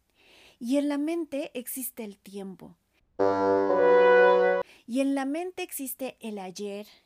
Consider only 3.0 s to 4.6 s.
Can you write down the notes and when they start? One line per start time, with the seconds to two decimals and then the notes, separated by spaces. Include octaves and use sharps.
3.19 G2
3.70 F#3 B4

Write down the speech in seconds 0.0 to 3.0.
Y en la mente existe el tiempo.